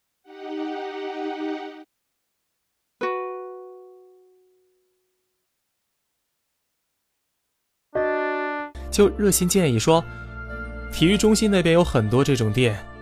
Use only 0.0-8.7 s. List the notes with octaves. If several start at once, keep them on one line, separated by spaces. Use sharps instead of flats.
D#4 G4 F#5
F#4 B4
D4 F#4 D#5 A6